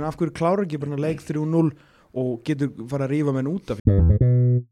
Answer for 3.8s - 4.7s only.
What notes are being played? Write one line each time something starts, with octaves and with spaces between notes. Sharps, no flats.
G2
E2
G#2
B2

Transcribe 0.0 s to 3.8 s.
Menn af hverju klára ekki bara leik 3-0 og getur fara að rífa menn út af?